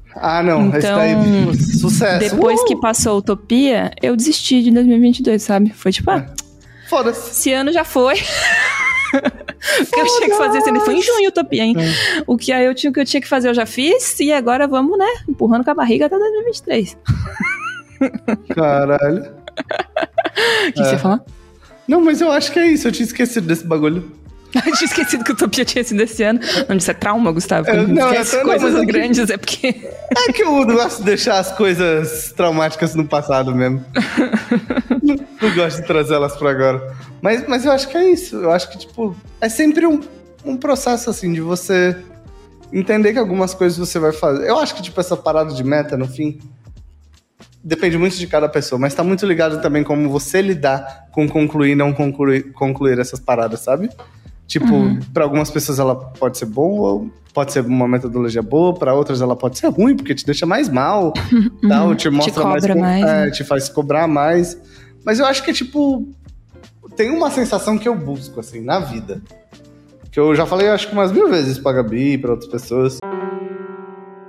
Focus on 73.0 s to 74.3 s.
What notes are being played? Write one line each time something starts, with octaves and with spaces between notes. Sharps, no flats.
G3
F#3
G3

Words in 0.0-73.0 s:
Ah, não, Então, daí, sucesso. Depois Uh! que passou a Utopia, eu desisti de 2022, sabe? Foi tipo, ah, Foda-se. esse ano já foi. o que eu tinha que fazer, assim, foi em junho, Utopia, hein? É. O que aí eu tinha, que eu tinha que fazer, eu já fiz, e agora vamos, né, empurrando com a barriga até 2023. Caralho. O que, que É. você ia falar? Não, mas eu acho que é isso. Eu tinha esquecido desse bagulho. Eu tinha esquecido que o Utopia tinha sido esse ano. Não, isso é trauma, Gustavo. É, não, esquece não, coisas mas eu- grandes, é porque... É que eu gosto de deixar as coisas traumáticas no passado mesmo. não, não gosto de trazer elas pra agora. Mas, mas eu acho que é isso. Eu acho que, tipo, é sempre um, um processo, assim, de você entender que algumas coisas você vai fazer. Eu acho que, tipo, essa parada de meta, no fim, depende muito de cada pessoa, mas tá muito ligado também como você lidar com concluir e não concluir, concluir essas paradas, sabe? Tipo, Uhum. pra algumas pessoas ela pode ser boa, pode ser uma metodologia boa, pra outras ela pode ser ruim, porque te deixa mais mal, tal, te mostra mais, Uhum. cobra com- mais, é, né? te faz cobrar mais. Mas eu acho que, tipo, tem uma sensação que eu busco, assim, na vida. Que eu já falei, acho que umas mil vezes pra Gabi e pra outras pessoas,